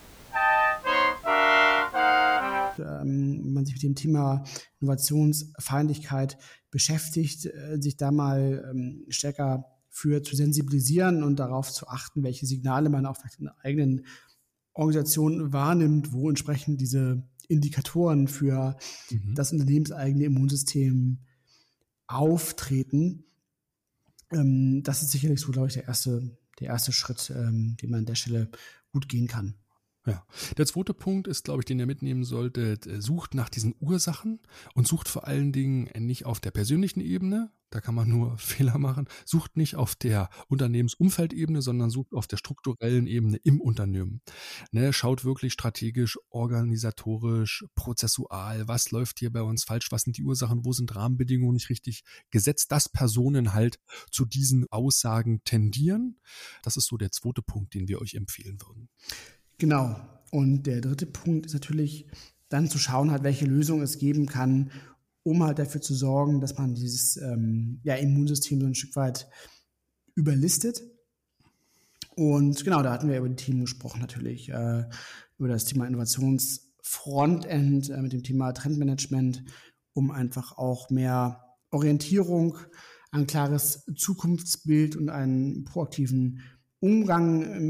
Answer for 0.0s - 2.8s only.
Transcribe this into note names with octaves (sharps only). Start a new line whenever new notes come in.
D#5 G5 A5
B3 D#4 C5 C#5 C6
D4 F#4 A#4 E5 F5 C6
A#3 D#4 C5 F5 F#5
G3 C4 G5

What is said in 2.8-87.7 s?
ähm, wenn man sich mit dem Thema Innovationsfeindlichkeit beschäftigt, äh, sich da mal ähm, stärker für zu sensibilisieren und darauf zu achten, welche Signale man auch vielleicht in der eigenen Organisation wahrnimmt, wo entsprechend diese Indikatoren für mhm. das unternehmenseigene Immunsystem auftreten. Ähm, das ist sicherlich so, glaube ich, der erste, der erste Schritt, ähm, den man an der Stelle gut gehen kann. Ja. Der zweite Punkt ist, glaube ich, den ihr mitnehmen solltet, sucht nach diesen Ursachen und sucht vor allen Dingen nicht auf der persönlichen Ebene, da kann man nur Fehler machen, sucht nicht auf der Unternehmensumfeldebene, sondern sucht auf der strukturellen Ebene im Unternehmen. Ne, schaut wirklich strategisch, organisatorisch, prozessual, was läuft hier bei uns falsch, was sind die Ursachen, wo sind Rahmenbedingungen nicht richtig gesetzt, dass Personen halt zu diesen Aussagen tendieren. Das ist so der zweite Punkt, den wir euch empfehlen würden. Genau. Und der dritte Punkt ist natürlich dann zu schauen, halt, welche Lösung es geben kann, um halt dafür zu sorgen, dass man dieses ähm, ja, Immunsystem so ein Stück weit überlistet. Und genau, da hatten wir über die Themen gesprochen natürlich, äh, über das Thema Innovationsfrontend, äh, mit dem Thema Trendmanagement, um einfach auch mehr Orientierung, ein klares Zukunftsbild und einen proaktiven Umgang